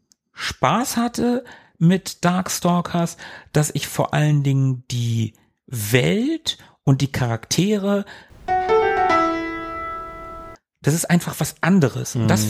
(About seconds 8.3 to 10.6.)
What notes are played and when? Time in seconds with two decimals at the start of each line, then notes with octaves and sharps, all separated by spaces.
8.48 F#4
8.69 A4
8.82 G4
8.97 F#4
9.10 E4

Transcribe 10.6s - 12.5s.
das ist einfach was anderes. Und das mhm.